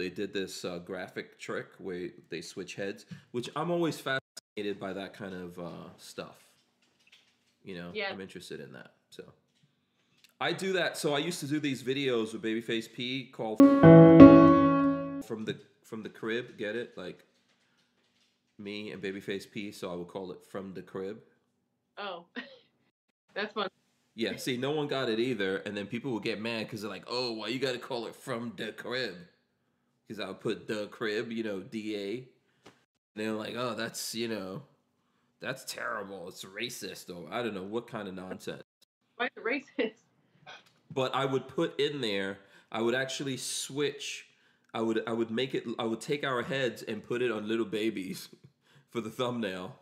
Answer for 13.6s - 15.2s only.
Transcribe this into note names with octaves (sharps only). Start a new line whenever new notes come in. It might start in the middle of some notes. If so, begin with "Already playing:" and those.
Already playing: C#4
E3
C#4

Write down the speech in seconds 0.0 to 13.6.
they did this uh, graphic trick where they switch heads, which I'm always fascinated by that kind of uh, stuff. You know, Yeah. I'm interested in that. So I do that. So I used to do these videos with Babyface P called